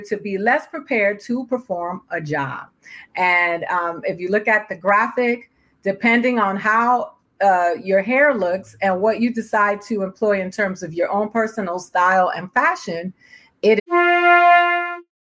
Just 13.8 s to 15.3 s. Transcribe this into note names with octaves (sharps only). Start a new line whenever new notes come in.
F4